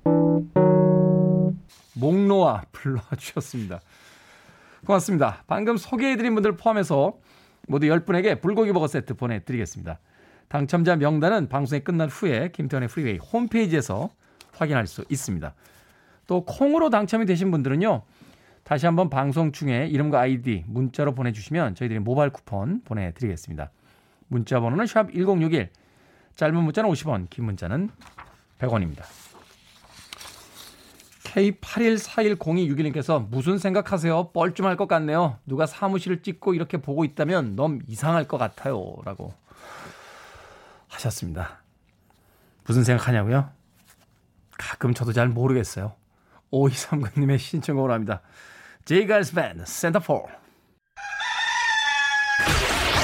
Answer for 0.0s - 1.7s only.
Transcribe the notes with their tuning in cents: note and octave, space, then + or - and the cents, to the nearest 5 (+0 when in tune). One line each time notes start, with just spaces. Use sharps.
E3 +0 D4 +0
D#3 +0 F#3 +0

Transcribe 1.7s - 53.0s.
목놓아 불러와 주셨습니다. 고맙습니다. 방금 소개해드린 분들 포함해서 모두 10분에게 불고기 버거 세트 보내드리겠습니다. 당첨자 명단은 방송이 끝난 후에 김태훈의 프리웨이 홈페이지에서 확인할 수 있습니다. 또 콩으로 당첨이 되신 분들은요. 다시 한번 방송 중에 이름과 아이디 문자로 보내주시면 저희들이 모바일 쿠폰 보내드리겠습니다. 문자 번호는 샵 1061, 짧은 문자는 50원, 긴 문자는 100원입니다. K81410261님께서 무슨 생각하세요? 뻘쭘할 것 같네요. 누가 사무실을 찍고 이렇게 보고 있다면 너무 이상할 것 같아요. 라고 하셨습니다. 무슨 생각하냐고요? 가끔 저도 잘 모르겠어요. 5239님의 신청곡을 합니다. Band, Center for.